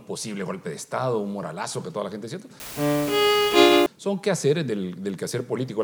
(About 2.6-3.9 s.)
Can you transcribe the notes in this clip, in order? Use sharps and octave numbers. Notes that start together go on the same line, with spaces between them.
D3
G#4
D4 F4 G#4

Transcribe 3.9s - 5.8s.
Son quehaceres del, del quehacer político.